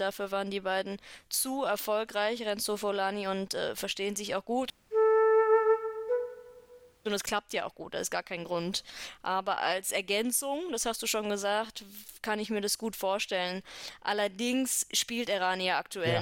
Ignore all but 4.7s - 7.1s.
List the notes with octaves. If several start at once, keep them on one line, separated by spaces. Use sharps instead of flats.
A4
B4